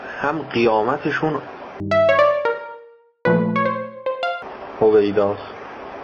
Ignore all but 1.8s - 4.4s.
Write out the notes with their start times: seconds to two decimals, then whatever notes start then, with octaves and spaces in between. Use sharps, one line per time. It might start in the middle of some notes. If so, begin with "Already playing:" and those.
Already playing: G2 D#3 G3
1.91 E5
2.09 C#5
2.19 D5
2.45 A#4
3.25 A#2 F3 A3 B4
3.56 C#5
3.65 C5
4.06 C5
4.23 F5